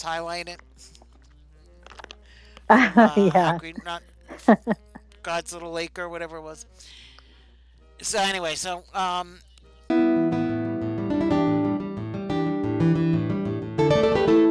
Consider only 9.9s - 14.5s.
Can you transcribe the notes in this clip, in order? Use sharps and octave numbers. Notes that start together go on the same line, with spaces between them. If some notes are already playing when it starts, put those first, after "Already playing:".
Already playing: B3 E4
G3
E3
A2 B3 E4
A2
G3
A2
G3
G3 D4
E4
E3 D4 G4
A2
G3
G3
A2
G3
E3 D4 G4
G3
A2
E3
E3
A2
G3
A2
A2
D3 E4 A4
A4 D5
A3
A4 D5
A3 G4 B4
A3 E4 A4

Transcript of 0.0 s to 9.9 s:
highlighted. Uh, yeah. Green- not God's Little Lake or whatever it was. So anyway, so um,